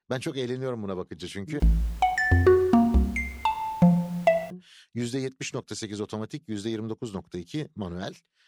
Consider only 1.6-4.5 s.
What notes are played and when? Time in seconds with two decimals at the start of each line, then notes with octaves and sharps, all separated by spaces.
1.62 A1
2.02 F#5
2.18 A6
2.32 F2
2.47 F#4
2.73 A#3
2.94 C2
3.16 C7
3.45 A5
3.82 F3
4.27 E5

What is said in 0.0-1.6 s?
Ben çok eğleniyorum buna bakınca çünkü.